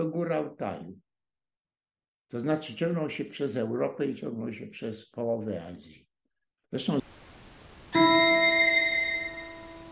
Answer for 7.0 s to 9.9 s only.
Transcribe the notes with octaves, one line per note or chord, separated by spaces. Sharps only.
E4 A#6 C7